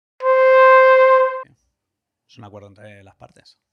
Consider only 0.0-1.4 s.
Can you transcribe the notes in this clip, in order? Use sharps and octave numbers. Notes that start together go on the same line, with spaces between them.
C5